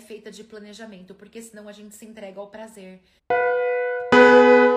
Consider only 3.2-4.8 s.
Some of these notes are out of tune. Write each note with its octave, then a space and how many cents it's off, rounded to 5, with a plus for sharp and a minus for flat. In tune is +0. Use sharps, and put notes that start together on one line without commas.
B4 +0 F5 +40
B3 +25 G#4 +25 B4 +0